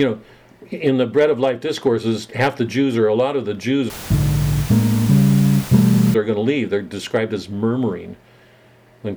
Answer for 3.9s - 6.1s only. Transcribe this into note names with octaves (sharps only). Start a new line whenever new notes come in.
A#1 G#2 D3
A2 G#3 A#3 D4
C#3 G3
B2 E3 G3 A3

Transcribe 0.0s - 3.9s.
know, in the bread of life discourses, half the Jews or a lot of the Jews